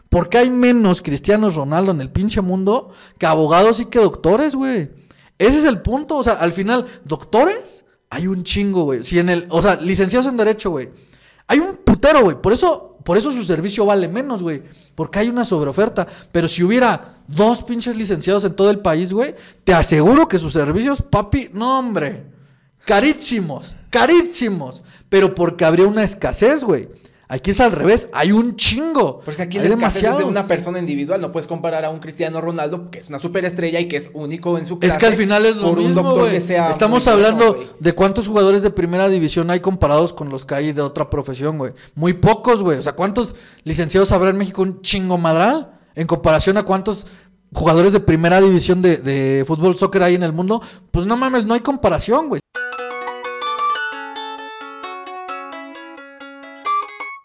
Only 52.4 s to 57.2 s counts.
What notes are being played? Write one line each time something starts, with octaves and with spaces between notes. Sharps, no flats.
B3 F#6
E6
B3
C#6
F#4
B5
B3 C#6
A4 D6
D6
A4
F#6
C#4
A4
A4
C#4
F#4
F#4
C#4 E6
E4
C#4
C#4
C#4
E4
G#4 D6
C#6
G#4
C#6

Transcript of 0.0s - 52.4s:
Porque hay menos Cristianos Ronaldo en el pinche mundo que abogados y que doctores, güey. Ese es el punto. O sea, al final, doctores, hay un chingo, güey. Si en el, o sea, licenciados en Derecho, güey. Hay un putero, güey. Por eso, por eso su servicio vale menos, güey. Porque hay una sobreoferta. Pero si hubiera dos pinches licenciados en todo el país, güey, te aseguro que sus servicios, papi, no, hombre. Carísimos, carísimos. Pero porque habría una escasez, güey. Aquí es al revés, hay un chingo. Pues que aquí Hay la escasez es de una persona individual. No puedes comparar a un Cristiano Ronaldo, que es una superestrella y que es único en su Es clase. que al final es lo por un mismo, doctor güey. que sea Estamos bueno, hablando de cuántos jugadores de primera división hay comparados con los que hay de otra profesión, güey. Muy pocos, güey. O sea, ¿cuántos licenciados habrá en México? Un chingo madral. En comparación a cuántos jugadores de primera división de, de fútbol, soccer hay en el mundo. Pues no mames, no hay comparación, güey.